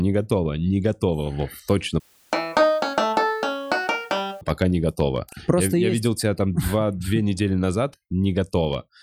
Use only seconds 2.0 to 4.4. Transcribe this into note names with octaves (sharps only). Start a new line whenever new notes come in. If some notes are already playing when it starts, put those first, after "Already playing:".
E3
D#4
C#4
A3
A4
C#4
F#4
A#4
G3